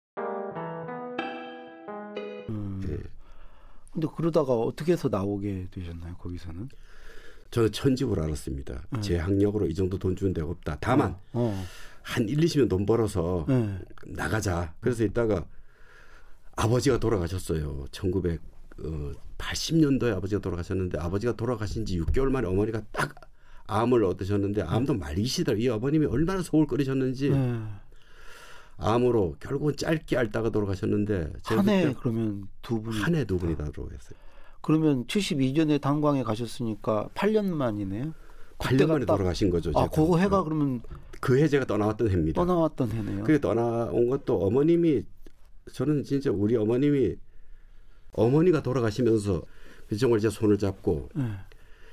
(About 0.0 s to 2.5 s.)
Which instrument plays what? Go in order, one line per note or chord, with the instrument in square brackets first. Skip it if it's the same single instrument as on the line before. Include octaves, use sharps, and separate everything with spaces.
[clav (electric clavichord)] G3 G#3 A#3
E3 A4 A#5
B3
[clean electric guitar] E4 E5 G5
[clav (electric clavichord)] G#3
[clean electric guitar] G#4 B4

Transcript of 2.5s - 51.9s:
음. 예. 근데 그러다가 어떻게 해서 나오게 되셨나요? 거기서는? 저는 천직으로 알았습니다. 제 학력으로 이 정도 돈 주는 데가 없다. 다만 어. 한 1, 20년 돈 벌어서 네. 나가자. 그래서 있다가 아버지가 돌아가셨어요. 1980년도에 아버지가 돌아가셨는데 아버지가 돌아가신 지 6개월 만에 어머니가 딱 암을 얻으셨는데 암도 말리시더라고요. 이 어머님이 얼마나 소울 끓이셨는지 네. 암으로 결국은 짧게 앓다가 돌아가셨는데 한 해 그때 그러면 두 분이 한해 두 분이 다 돌아가셨어요. 그러면 72년에 단광에 가셨으니까 8년 만이네요. 8년 만에 딱- 돌아가신 거죠. 아, 제가. 그거 해가 그러면 그 해 제가 떠나왔던 해입니다. 떠나왔던 해네요. 그게 떠나온 것도 어머님이 저는 진짜 우리 어머님이 어머니가 돌아가시면서 정말 제 손을 잡고 네.